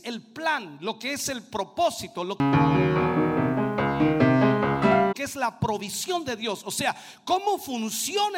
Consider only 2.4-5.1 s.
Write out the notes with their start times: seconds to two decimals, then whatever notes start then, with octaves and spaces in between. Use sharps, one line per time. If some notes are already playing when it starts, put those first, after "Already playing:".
Already playing: C#3
2.53 D#2
2.74 F#3
2.95 E1
3.17 D#3
3.37 C3
3.57 G#3
3.78 C#2
4.00 D#3
4.20 C3
4.41 G#3
4.62 C#2
4.82 G3 E5
4.91 F5